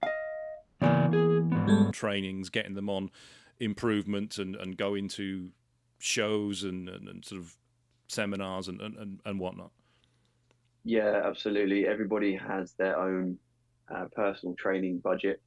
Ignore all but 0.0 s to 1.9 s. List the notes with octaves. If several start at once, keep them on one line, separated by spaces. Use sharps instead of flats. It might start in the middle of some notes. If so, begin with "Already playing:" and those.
D#5 F5
E2 C#3 E3 A#3 D5 G#5
G#4
G#2 B3
G3 G#3 A4